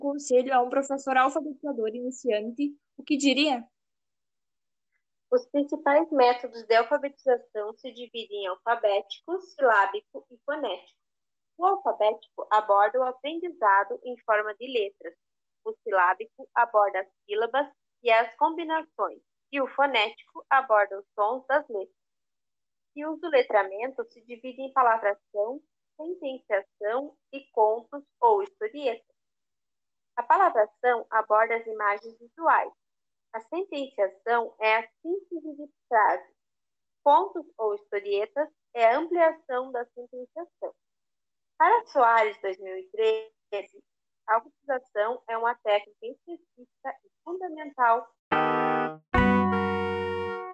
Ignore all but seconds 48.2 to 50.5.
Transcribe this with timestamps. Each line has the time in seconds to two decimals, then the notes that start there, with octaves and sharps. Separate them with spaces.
48.32 D#3 B3 G4 A4
49.14 F#2 G3 B3 F#4 B5
49.53 A#4